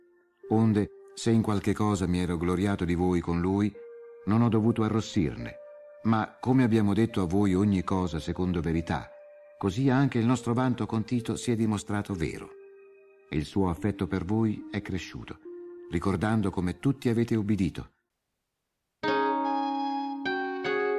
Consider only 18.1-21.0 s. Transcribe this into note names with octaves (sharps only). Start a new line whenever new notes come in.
C#4 D#4 G#4
G#5
F#4 G5
G#4 C#5 F#5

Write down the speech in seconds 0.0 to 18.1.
Onde, se in qualche cosa mi ero gloriato di voi con lui, non ho dovuto arrossirne, ma come abbiamo detto a voi ogni cosa secondo verità, così anche il nostro vanto con Tito si è dimostrato vero. Il suo affetto per voi è cresciuto, ricordando come tutti avete obbedito